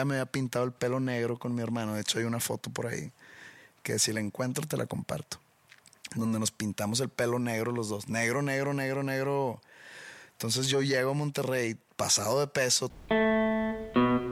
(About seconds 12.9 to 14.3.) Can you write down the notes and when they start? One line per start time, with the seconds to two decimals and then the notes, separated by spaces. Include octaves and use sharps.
13.11 A3
13.96 B2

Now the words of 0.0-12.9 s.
me había pintado el pelo negro con mi hermano. De hecho, hay una foto por ahí que si la encuentro te la comparto. Donde nos pintamos el pelo negro los dos. Negro, negro, negro, negro. Entonces yo llego a Monterrey, pasado de peso,